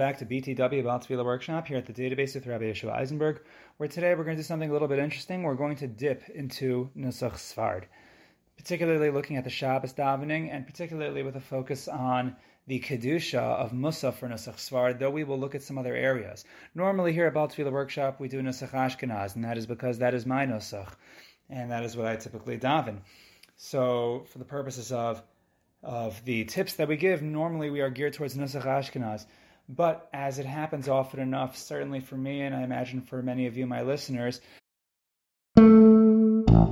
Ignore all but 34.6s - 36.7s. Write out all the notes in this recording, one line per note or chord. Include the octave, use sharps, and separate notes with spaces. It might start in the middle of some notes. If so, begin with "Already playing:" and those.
A3
A1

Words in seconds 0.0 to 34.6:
back to BTW Baal Tefillah Workshop here at the database with Rabbi Yeshua Eisenberg, where today we're going to do something a little bit interesting. We're going to dip into Nusach Sfard, particularly looking at the Shabbos davening, and particularly with a focus on the Kedusha of Musaf for Nusach Sfard, though we will look at some other areas. Normally here at Baal Workshop we do Nusach Ashkenaz, and that is because that is my Nusach, and that is what I typically daven. So for the purposes of of the tips that we give, normally we are geared towards Nusach Ashkenaz. But as it happens often enough, certainly for me, and I imagine for many of you, my listeners,